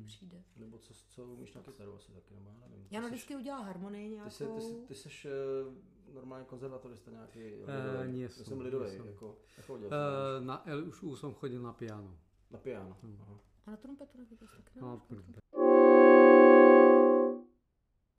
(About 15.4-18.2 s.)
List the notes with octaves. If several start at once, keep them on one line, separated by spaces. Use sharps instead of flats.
B3 D#4 F4 G4 C5 C#5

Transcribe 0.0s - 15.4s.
přijde. Nebo co, co umíš na kytaru asi taky, nebo já nevím. Ty Jana seš- vždycky udělá harmonii Ty, nějakou. se, ty, se, ty seš uh, normálně konzervatorista nějaký Eh, lidový. Já jsem nie lidový, som. jako, jako Uh, na LUŠU jsem chodil na piano. na piano. Hmm. Aha. A na trumpetu nevíte, taky No, nemáš trumpetu.